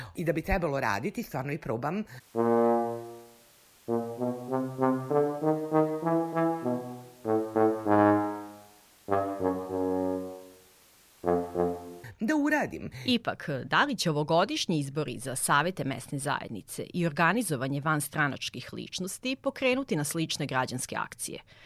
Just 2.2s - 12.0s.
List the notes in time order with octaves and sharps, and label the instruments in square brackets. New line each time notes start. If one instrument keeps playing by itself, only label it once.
[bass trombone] A#2
A#2
B2
C3
C3
D3
D#3
D#3
E3
E3
B2
A2
A2
G#2
G2
F#2
F#2
F2
F2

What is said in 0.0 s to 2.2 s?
i da bi trebalo raditi stvarno i probam